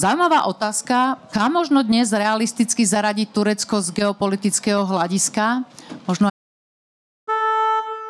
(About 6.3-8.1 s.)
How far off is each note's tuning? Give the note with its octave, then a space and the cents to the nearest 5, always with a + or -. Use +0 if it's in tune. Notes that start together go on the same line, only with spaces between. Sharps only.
A4 +0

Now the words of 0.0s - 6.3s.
zaujímavá otázka, kam možno dnes realisticky zaradiť Turecko z geopolitického hľadiska? Možno